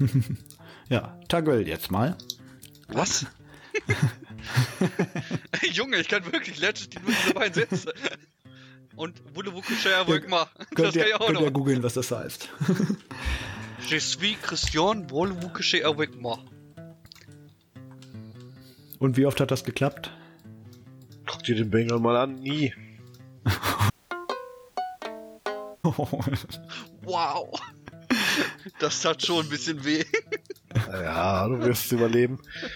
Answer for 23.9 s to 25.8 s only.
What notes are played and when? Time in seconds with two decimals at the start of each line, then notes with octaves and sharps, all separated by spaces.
24.11 F4
24.29 B4 C5
24.77 F#5
25.02 A3 D#4
25.46 G#3 C4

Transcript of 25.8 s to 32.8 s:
Wow. Das tat schon ein bisschen weh. Ja, du wirst es überleben.